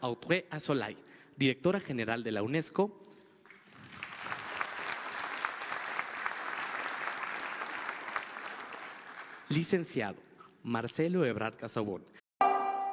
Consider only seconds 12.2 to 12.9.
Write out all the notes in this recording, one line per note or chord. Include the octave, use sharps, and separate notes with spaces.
G4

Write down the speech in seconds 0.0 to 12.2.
Audrey Asolay, directora general de la UNESCO, licenciado Marcelo Ebrard Casabón,